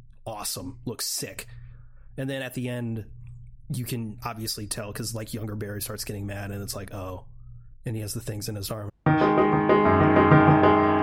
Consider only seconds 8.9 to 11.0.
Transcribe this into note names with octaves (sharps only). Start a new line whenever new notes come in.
D#3
G#3
G#3
D#3
G#3
F#2
D#3
G#3
D#3
D#3
G#3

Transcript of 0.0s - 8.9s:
Awesome. Looks sick. And then at the end you can obviously tell cuz like younger Barry starts getting mad and it's like, "Oh." And he has the things in his arm.